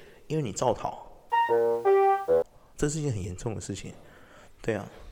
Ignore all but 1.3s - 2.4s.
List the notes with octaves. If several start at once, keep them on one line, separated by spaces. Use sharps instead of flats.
A#5
A#2
G4
E2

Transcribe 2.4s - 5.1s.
这是一件很严重的事情，对啊。